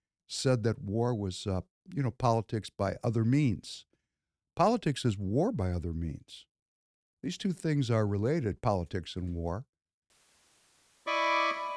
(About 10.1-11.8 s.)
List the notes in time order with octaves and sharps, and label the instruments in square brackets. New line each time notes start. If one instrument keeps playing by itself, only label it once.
[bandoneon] E4 D5 D#5 B5 C#6 D6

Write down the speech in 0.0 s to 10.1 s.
said that war was, uh, you know, politics by other means. Politics is war by other means. These two things are related politics and war.